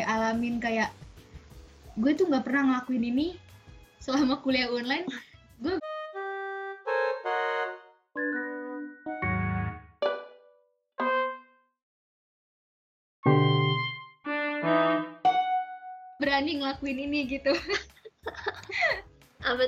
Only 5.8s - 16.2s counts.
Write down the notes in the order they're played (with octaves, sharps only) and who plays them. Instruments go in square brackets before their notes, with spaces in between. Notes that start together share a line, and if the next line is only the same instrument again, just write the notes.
[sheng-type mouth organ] D#5
G4
A4 A#4 C5 C#5 G#5
F#4 A#4 C#5 D#5 F#5 C6
[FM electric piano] D4 [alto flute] B4 [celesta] C6 G#6 A6
[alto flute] B3 [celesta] F#6 A#6
[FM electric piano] D#4 [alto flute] F#5
[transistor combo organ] D#2 G#2 [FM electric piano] F#3 [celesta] C#6 A#6 C#7
[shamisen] B4 D5
[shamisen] B3 [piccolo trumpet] C5
[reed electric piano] B2 D3 G4 [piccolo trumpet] C6
[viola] D4
E3 D#4
[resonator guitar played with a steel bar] F#5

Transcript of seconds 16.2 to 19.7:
berani ngelakuin ini gitu. Apa